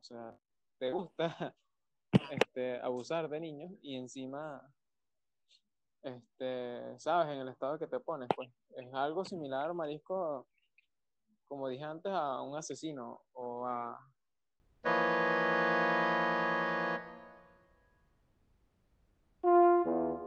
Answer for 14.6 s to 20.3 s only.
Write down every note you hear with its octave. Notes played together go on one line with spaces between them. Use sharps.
E3 F3 A#3 B4 C#5 D#5
F4
E2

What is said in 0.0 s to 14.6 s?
O sea, te gusta este, abusar de niños y encima, este, sabes, en el estado que te pones, pues es algo similar, Marisco, como dije antes, a un asesino o a,